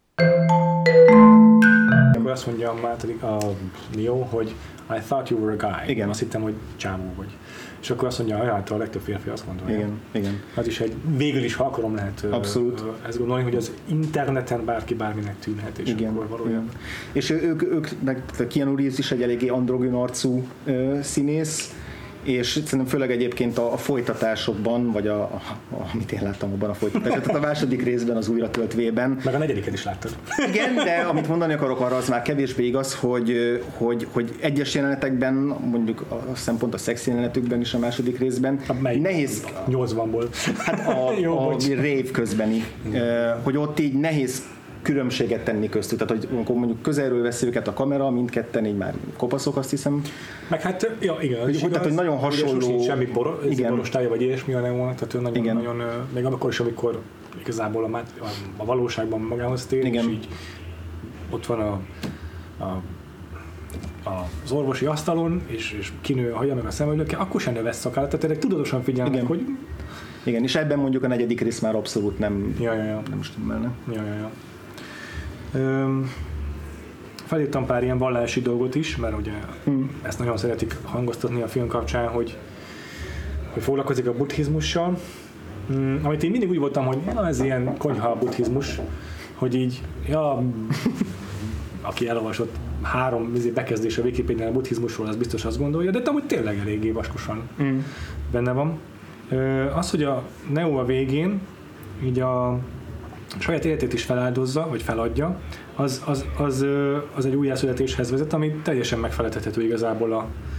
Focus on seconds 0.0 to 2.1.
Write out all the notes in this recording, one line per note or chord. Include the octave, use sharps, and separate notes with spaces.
E3 C5
A5
B4
A3 C6
F#6 G6
C3 E3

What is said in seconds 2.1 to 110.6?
amikor azt mondja a, Mátri- a Neo, hogy I thought you were a guy. Igen. Azt hittem, hogy csámó vagy. És akkor azt mondja, hogy hát a legtöbb férfi azt mondja. Igen, igen. Az is egy, végül is, ha akarom, lehet Abszolút. ezt gondolni, hogy az interneten bárki bárminek tűnhet, és Igen, akkor valójában. igen. És ők, ők, meg a Keanu Reeves is egy eléggé androgyn arcú ö, színész, és szerintem főleg egyébként a, a folytatásokban, vagy a, a, a, amit én láttam abban a folytatásban, tehát a második részben, az újra töltvében, Meg a negyediket is láttad. igen, de amit mondani akarok arra, az már kevésbé igaz, hogy, hogy, hogy egyes jelenetekben, mondjuk a szempont a szex jelenetükben is a második részben, A melyik? nehéz 80-ból. Hát a, Jó, a bocs. rave közbeni, hogy ott így nehéz különbséget tenni köztük. Tehát, hogy amikor mondjuk közelről veszi őket a kamera, mindketten így már kopaszok, azt hiszem. Meg hát, ja, igen, Hogy- hogy- tehát, hogy nagyon hasonló- sosem semmi boro, ez Igen. borostája vagy ilyesmi, hanem van, tehát ő nagyon, Igen. nagyon, még amikor is, amikor igazából a, a, valóságban magához tér, Igen. és így ott van a, a az orvosi asztalon, és, és kinő a haja meg a szemöldöke, akkor sem növesz szakállat, tehát erre tudatosan figyelnek, Igen. hogy Igen, és ebben mondjuk a negyedik rész már abszolút nem, ja, ja, ja. nem stimmelne. Ja, ja, ja. Felírtam pár ilyen vallási dolgot is, mert ugye Hmm. ezt nagyon szeretik hangoztatni a film kapcsán, hogy, hogy foglalkozik a buddhizmussal, Mm, amit én mindig úgy voltam, hogy ja, ez ilyen konyha buddhizmus, hogy így, ja, aki elolvasott három izé, bekezdés a Wikipédián a buddhizmusról, az biztos azt gondolja, de amúgy tényleg eléggé vaskosan Mm. benne van. Ö, Az, hogy a Neo a végén így a saját életét is feláldozza, vagy feladja, az, az, az, az egy újjászületéshez vezet, ami teljesen megfeleltethető igazából a,